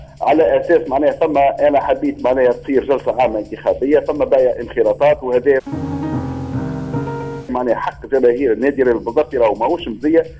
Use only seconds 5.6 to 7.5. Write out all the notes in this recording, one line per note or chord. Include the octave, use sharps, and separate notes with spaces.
C#4
F#1 F2 D#3 D#4
C#4
C#4
D#4
F1 F2 C#3 C#4
C2 C3 D#3
F#1 F#2 C#3 A#4
A#4
A#4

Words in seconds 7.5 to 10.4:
معناها حق جماهير النادي بالضبط راهو ماهوش مزية